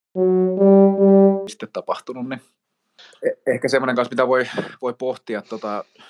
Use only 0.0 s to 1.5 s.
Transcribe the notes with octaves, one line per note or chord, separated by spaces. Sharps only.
F#3
G3
G3